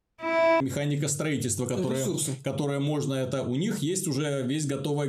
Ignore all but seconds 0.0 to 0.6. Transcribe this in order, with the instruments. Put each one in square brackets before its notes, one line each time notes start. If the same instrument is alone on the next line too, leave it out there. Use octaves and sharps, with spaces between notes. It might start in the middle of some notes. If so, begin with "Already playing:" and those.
[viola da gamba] E4